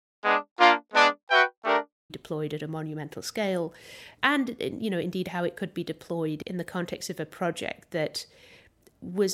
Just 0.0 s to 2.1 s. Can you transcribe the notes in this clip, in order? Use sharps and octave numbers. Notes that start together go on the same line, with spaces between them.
G#3 B3 D4
A#3 D4 F4
G#3 B3 D4
F#4 B4 E5 G5
A3 D4 G4 A#4 D5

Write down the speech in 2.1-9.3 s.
deployed at a monumental scale, and you know indeed how it could be deployed in the context of a project that was